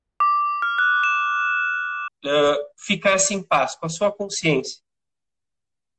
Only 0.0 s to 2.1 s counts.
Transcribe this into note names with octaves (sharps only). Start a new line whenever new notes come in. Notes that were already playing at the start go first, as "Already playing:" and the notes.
D6
F6
F#6
E7